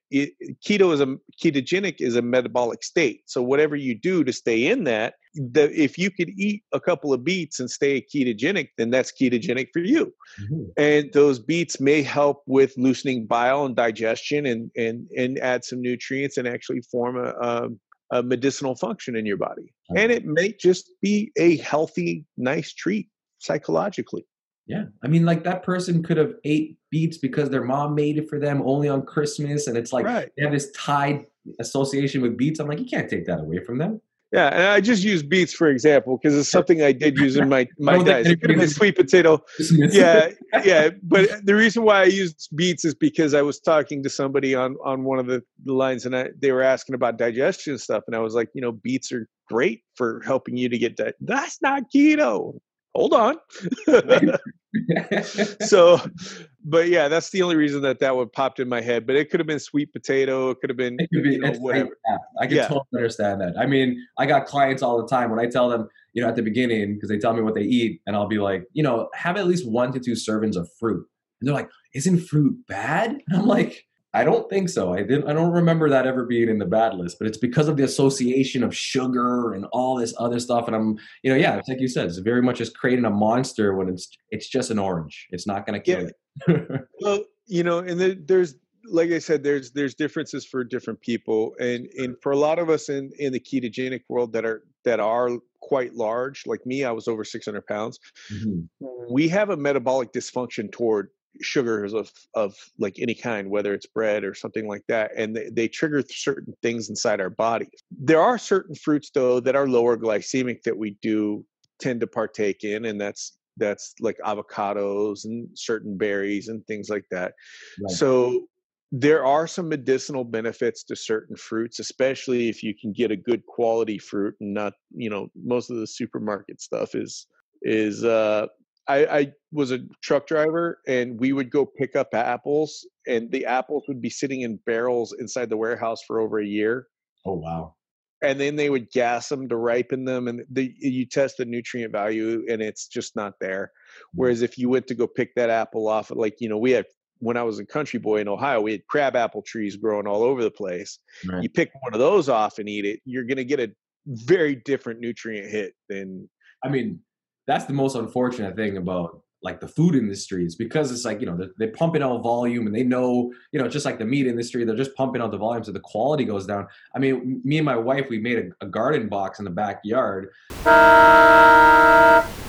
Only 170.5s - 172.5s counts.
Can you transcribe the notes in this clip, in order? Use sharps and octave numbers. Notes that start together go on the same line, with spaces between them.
D#4 E4 A#4 E5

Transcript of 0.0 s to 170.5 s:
it, keto is a ketogenic is a metabolic state so whatever you do to stay in that the, if you could eat a couple of beets and stay ketogenic then that's ketogenic for you mm-hmm. and those beets may help with loosening bile and digestion and and and add some nutrients and actually form a, a a medicinal function in your body. And it may just be a healthy, nice treat psychologically. Yeah. I mean, like that person could have ate beets because their mom made it for them only on Christmas. And it's like right. they have this tied association with beets. I'm like, you can't take that away from them. Yeah, and I just use beets for example because it's something I did use in my my diet. It could have been sweet potato. Yeah, yeah. But the reason why I used beets is because I was talking to somebody on on one of the lines, and I, they were asking about digestion stuff, and I was like, you know, beets are great for helping you to get that. That's not keto hold on. so, but yeah, that's the only reason that that would popped in my head. But it could have been sweet potato. It could have been, could you know, whatever. Yeah, I can yeah. totally understand that. I mean, I got clients all the time when I tell them, you know, at the beginning because they tell me what they eat, and I'll be like, you know, have at least one to two servings of fruit, and they're like, isn't fruit bad? And I'm like, I don't think so. I didn't. I don't remember that ever being in the bad list. But it's because of the association of sugar and all this other stuff. And I'm, you know, yeah, it's like you said, it's very much just creating a monster when it's it's just an orange. It's not going to kill yeah. it. well, you know, and the, there's like I said, there's there's differences for different people, and and for a lot of us in in the ketogenic world that are that are quite large, like me, I was over 600 pounds. Mm-hmm. We have a metabolic dysfunction toward sugars of of like any kind whether it's bread or something like that and they, they trigger certain things inside our bodies there are certain fruits though that are lower glycemic that we do tend to partake in and that's that's like avocados and certain berries and things like that right. so there are some medicinal benefits to certain fruits especially if you can get a good quality fruit and not you know most of the supermarket stuff is is uh I, I was a truck driver and we would go pick up apples and the apples would be sitting in barrels inside the warehouse for over a year. Oh wow. And then they would gas them to ripen them and the, you test the nutrient value and it's just not there. Mm. Whereas if you went to go pick that apple off like, you know, we had when I was a country boy in Ohio, we had crab apple trees growing all over the place. Right. You pick one of those off and eat it, you're going to get a very different nutrient hit than I mean, that's the most unfortunate thing about like the food industry is because it's like you know they're, they're, pumping out volume and they know you know just like the meat industry they're just pumping out the volume so the quality goes down. I mean me and my wife we made a, a garden box in the backyard